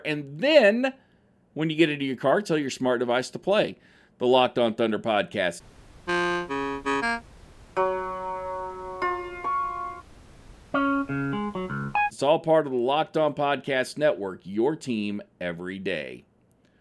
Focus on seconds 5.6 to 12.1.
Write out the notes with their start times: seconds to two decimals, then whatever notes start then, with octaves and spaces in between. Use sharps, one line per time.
6.08 F3
6.49 C#3
6.86 C#3
7.02 A#3
7.77 F#3
9.02 F4
9.44 C#6
10.74 C#4
11.09 C#3
11.33 G#3
11.55 F#3
11.70 C#2
11.95 G#5